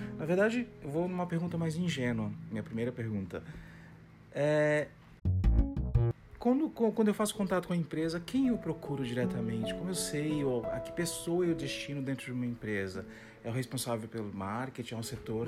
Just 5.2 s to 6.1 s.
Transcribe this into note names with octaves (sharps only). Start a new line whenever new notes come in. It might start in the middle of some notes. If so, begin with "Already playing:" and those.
F#2
A1
C#4
B1
A#2